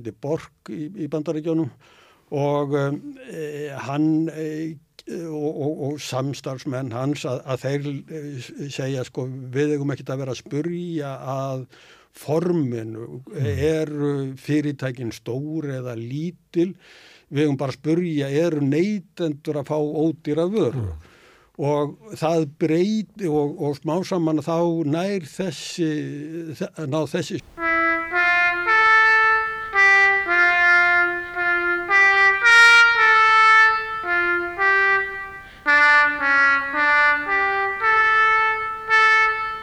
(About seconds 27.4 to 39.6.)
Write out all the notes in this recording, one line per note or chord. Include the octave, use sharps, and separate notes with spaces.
E4
F4
A4
G4
F4
F4
G4
A#4
A4
F4
G4
D4
C#4
D4
G4
A4
A4